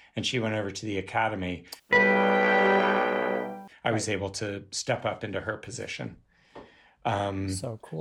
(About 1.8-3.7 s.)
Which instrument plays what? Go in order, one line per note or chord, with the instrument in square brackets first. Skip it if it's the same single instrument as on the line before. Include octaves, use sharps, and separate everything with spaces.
[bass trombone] B1 [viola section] G3 G5 [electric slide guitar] B4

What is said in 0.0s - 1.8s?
and she went over to the academy,